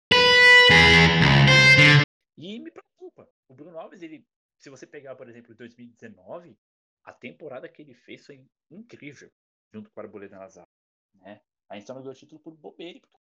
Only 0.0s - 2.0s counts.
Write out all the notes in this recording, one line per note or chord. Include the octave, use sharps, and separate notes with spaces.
B4
E2 G#4
C#2
C5
D3